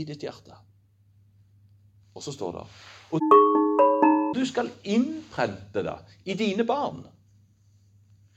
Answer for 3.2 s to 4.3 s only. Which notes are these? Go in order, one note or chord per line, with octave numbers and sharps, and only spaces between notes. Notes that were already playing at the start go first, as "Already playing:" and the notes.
Already playing: D#4
G#4 C#6
D#4
C#5 B5
D#4 A#5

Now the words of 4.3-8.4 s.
du skal innprente det i dine barn.